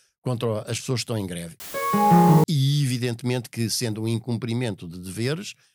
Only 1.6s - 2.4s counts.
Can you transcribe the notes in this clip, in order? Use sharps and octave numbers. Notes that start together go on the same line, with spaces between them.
C#5
G#3
F3
D#3